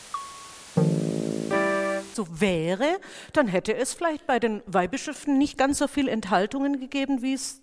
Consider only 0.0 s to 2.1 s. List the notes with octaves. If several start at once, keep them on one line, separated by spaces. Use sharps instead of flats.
C#6
A1 D#3 F3
G3 E4 G4 D5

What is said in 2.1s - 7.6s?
so wäre, dann hätte es vielleicht bei den Weihbischöfen nicht ganz so viel Enthaltungen gegeben, wie es